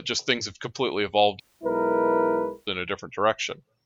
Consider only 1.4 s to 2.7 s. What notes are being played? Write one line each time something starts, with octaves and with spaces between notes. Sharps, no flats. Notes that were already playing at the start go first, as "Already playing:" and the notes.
B1 G#3 E4 A#4 B4